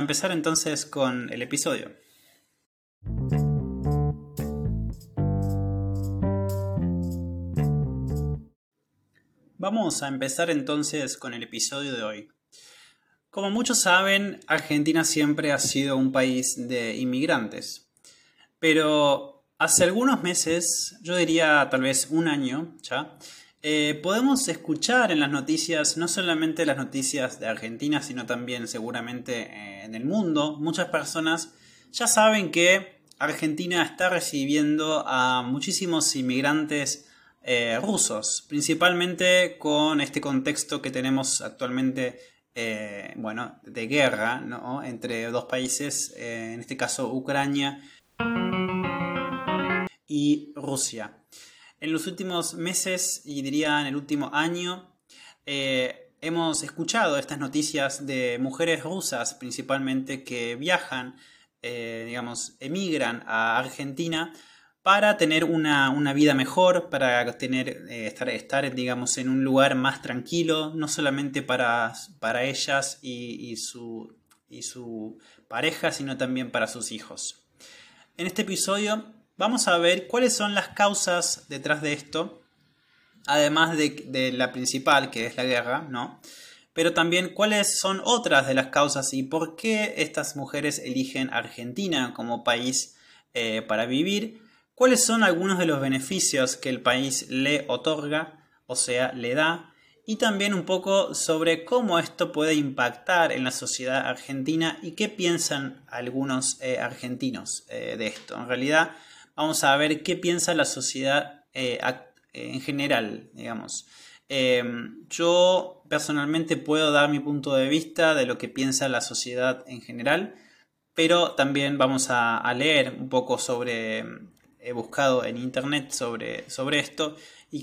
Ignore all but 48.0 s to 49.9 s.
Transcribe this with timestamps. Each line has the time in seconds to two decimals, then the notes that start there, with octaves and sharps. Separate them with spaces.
48.20 A#3
48.36 F#3
48.53 F#3
48.68 F#3
48.84 F3 C#4
49.00 F3
49.16 C4
49.32 C4
49.48 F#3 D#4
49.59 C#4
49.64 F#3
49.70 F4 G#4